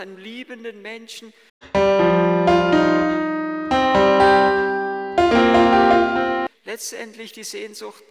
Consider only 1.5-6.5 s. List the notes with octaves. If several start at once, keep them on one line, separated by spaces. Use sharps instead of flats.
G3
F3
F4
D#4
C4
G3
G4
F4
A#3
C4
F4
G4
F4
C4